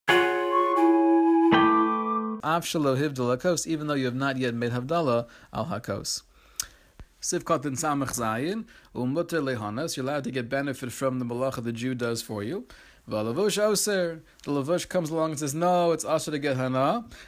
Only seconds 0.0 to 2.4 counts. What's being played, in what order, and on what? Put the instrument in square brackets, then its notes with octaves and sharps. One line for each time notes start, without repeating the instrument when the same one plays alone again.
[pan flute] F4 [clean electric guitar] G#4 C#5 F#5
[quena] C#6
[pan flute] E4 [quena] G#5
[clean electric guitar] A3 B4 G5 [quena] D6